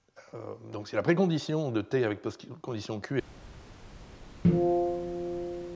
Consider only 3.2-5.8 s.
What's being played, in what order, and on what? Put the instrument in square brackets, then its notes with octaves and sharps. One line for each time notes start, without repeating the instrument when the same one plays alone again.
[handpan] F3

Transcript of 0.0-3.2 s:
précondition de t avec condition q